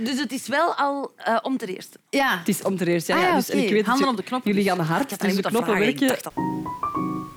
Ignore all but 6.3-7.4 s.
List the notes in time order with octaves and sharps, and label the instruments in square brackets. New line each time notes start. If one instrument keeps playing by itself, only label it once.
[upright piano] C3 D#3 F#3 A#5
B5
D6
C3 D#3 F#3 C#6